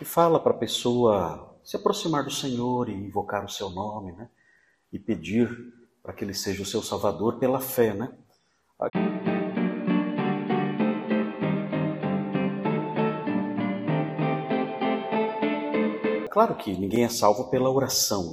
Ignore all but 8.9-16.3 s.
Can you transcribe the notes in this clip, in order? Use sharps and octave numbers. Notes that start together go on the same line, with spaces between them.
A2 F#3 A3 D#4 G4
A2 F#3 A3 D#4 G4
F#3 A#3 D4
F#3 A#3 D4
D3 G3 A#3 F#4
D3 G3 A#3 F#4
A3 D#4 G4 C5
A3 D#4 G4 C5
G2 D#3 G3 C4 D#4
G2 D#3 G3 C4 D#4
G2 D3 G3 C4
G2 D3 G3 C4
D#3 F#3 A3 D#4 A4
D#3 F#3 A3 D#4 A4
A#2 G3 D4
A#2 G3 D4
D#3 A3 C4 G4
D#3 A3 C4 G4
A3 C4 G4
A3 C4 G4
A3 D4 A4
A3 D4 A4
A3 D#4 A4 C5
A3 D#4 A4 C5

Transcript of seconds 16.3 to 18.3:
claro que ninguém é salvo pela oração,